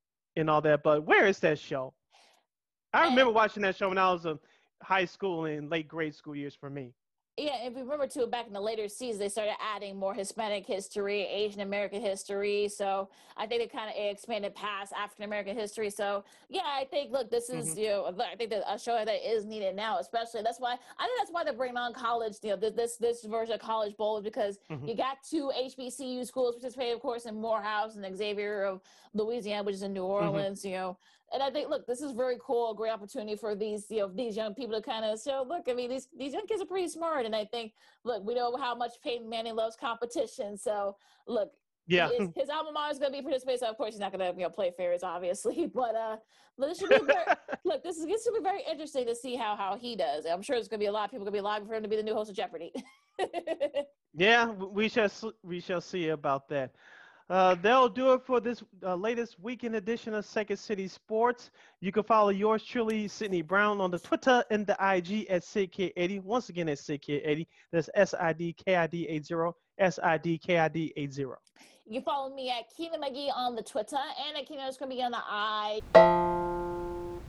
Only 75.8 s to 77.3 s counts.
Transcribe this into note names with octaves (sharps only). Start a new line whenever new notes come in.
F3 E5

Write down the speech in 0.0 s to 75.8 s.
and all that. But where is that show? I remember watching that show when I was in high school and late grade school years for me. Yeah, if you remember too, back in the later seasons, they started adding more Hispanic history, Asian American history. So I think they kind of expanded past African American history. So yeah, I think look, this is you know, I think that a show that is needed now, especially that's why I think that's why they're bringing on college. You know, this this, this version of College Bowl is because Mhm. you got two HBCU schools participating, of course, in Morehouse and Xavier of Louisiana, which is in New Orleans. You know, and I think, look, this is very cool, a great opportunity for these, you know, these young people to kind of show, look, I mean, these these young kids are pretty smart, and I think, look, we know how much Peyton Manning loves competition, so look, Yeah. his, his alma mater is going to be participating. So of course, he's not going to, you know, play fairs, obviously, but uh, but this should be very, look, this is this should be very interesting to see how how he does. I'm sure there's going to be a lot of people going to be lobbying for him to be the new host of Jeopardy. Yeah, we shall we shall see about that. Uh, that'll do it for this uh, latest weekend edition of Second City Sports. You can follow yours truly, Sidney Brown, on the Twitter and the IG at SidKid80. Once again, at SidKid80. That's S I D K I D 80, S I D K I D 80. You follow me at Keena McGee on the Twitter and at underscore McGee on the